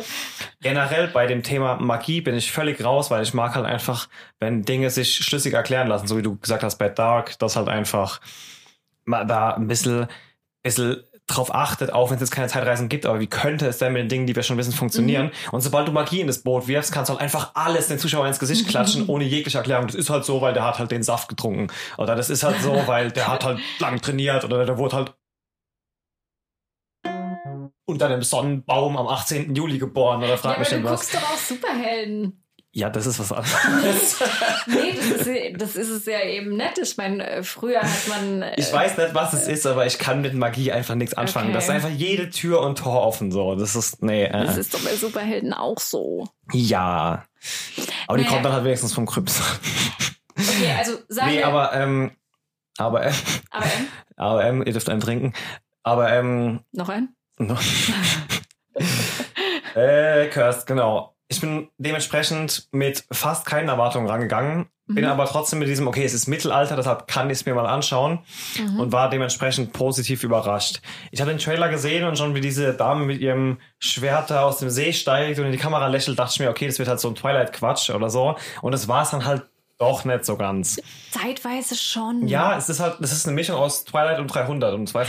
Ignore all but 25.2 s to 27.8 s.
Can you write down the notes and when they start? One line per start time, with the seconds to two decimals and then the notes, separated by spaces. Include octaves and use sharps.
27.05 F#3 F4
27.45 C#3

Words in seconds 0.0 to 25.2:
so. Generell bei dem Thema Magie bin ich völlig raus, weil ich mag halt einfach, wenn Dinge sich schlüssig erklären lassen, so wie du gesagt hast bei Dark, dass halt einfach da ein bisschen, bisschen drauf achtet, auch wenn es jetzt keine Zeitreisen gibt, aber wie könnte es denn mit den Dingen, die wir schon wissen, funktionieren? Mhm. Und sobald du Magie in das Boot wirfst, kannst du halt einfach alles den Zuschauer ins Gesicht klatschen, ohne jegliche Erklärung. Das ist halt so, weil der hat halt den Saft getrunken. Oder das ist halt so, weil der hat halt lang trainiert oder der wurde halt